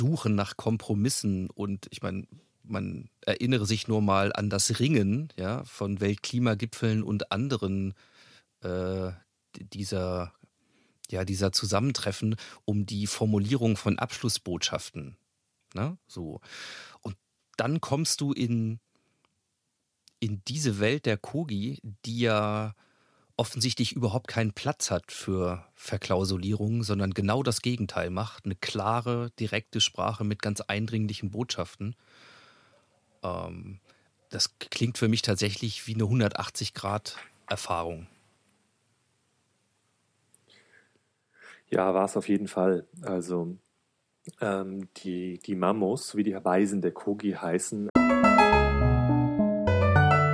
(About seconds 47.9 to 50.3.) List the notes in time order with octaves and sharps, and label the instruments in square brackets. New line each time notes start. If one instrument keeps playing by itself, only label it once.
[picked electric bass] B3 [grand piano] E5 E6
[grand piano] C#5 C#6
[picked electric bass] G#3 [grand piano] E5 E6
[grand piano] G#4 G#5
[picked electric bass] C#2 [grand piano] G#4 G#5
[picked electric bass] B2
D4
G#3
[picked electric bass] F#2 [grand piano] B4 B5
[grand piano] D5 D6
[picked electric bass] D3 [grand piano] F#5 F#6
[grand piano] E5 E6